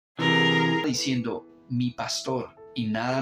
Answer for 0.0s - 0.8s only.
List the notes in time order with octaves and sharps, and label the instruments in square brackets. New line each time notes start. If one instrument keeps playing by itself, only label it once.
[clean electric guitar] C3 E3 [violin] G#4 A#4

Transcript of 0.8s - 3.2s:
diciendo, mi pastor, y nada